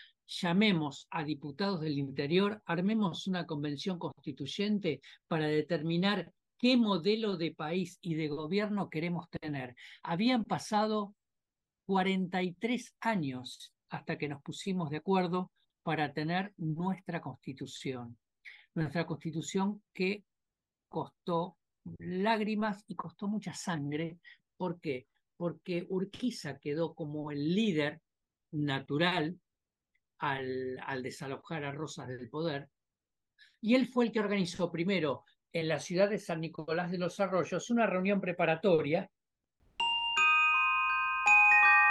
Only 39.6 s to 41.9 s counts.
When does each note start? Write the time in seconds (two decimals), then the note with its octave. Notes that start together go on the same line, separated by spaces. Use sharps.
39.80 A#5 F7
40.17 D#6 G6 D#7
40.54 C6
40.90 G6
41.26 G#5 D#7
41.51 A#6
41.63 D6 G6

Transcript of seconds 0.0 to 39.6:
llamemos a diputados del interior, armemos una convención constituyente para determinar qué modelo de país y de gobierno queremos tener. Habían pasado 43 años hasta que nos pusimos de acuerdo para tener nuestra constitución. Nuestra constitución que costó lágrimas y costó mucha sangre. ¿Por qué? Porque Urquiza quedó como el líder natural al, al desalojar a Rosas del poder. Y él fue el que organizó primero en la ciudad de San Nicolás de los Arroyos una reunión preparatoria